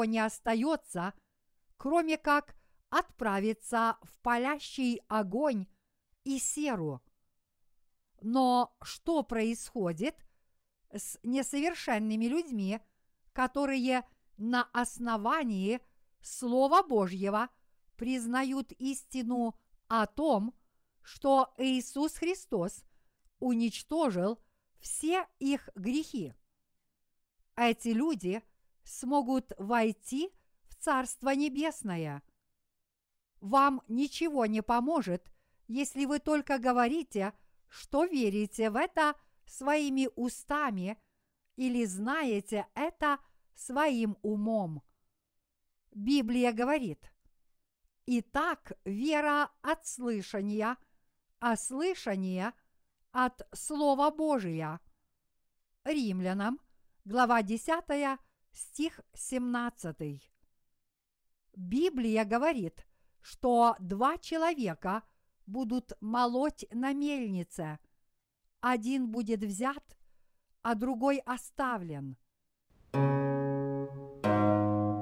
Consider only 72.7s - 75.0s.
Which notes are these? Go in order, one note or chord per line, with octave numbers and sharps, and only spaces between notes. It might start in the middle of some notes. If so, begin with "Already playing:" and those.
C#3
G#2